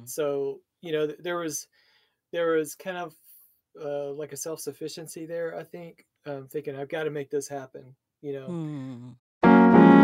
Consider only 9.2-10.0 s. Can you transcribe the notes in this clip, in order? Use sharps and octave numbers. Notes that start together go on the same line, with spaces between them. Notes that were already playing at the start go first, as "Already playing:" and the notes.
F#3 A#3 C#4
F3 G#3 C#4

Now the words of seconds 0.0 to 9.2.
so you know th- there was there was kind of uh like a self-sufficiency there i think. Um thinking i've got to make this happen you know? Mm.